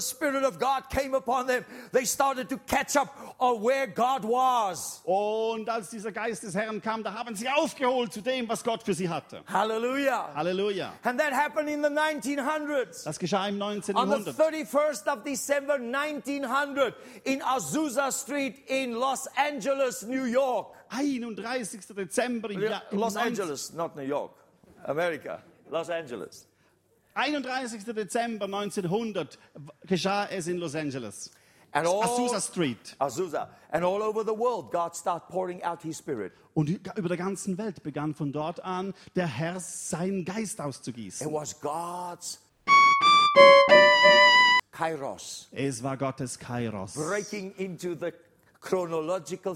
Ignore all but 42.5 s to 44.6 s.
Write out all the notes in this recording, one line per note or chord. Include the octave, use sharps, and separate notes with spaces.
C#6
D6
C#5 C6
D5 B5
D5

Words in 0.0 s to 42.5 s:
Spirit of God came upon them, they started to catch up on where God was. Und als dieser Geist des Herrn kam, da haben sie aufgeholt zu dem, was Gott für sie hatte. Hallelujah. Halleluja. And that happened in the 1900s. Das geschah im On the 1900. 31st of December 1900 in Azusa Street in Los Angeles, New York. 31. Dezember im Jahr, Los 19 Angeles, not New York. America. Los Angeles. 31. Dezember 1900 geschah es in Los Angeles. And all, Azusa Street. Azusa. And all over the world, God started pouring out His Spirit. Und über der ganzen Welt begann von dort an der Herr seinen Geist It auszugießen. was God's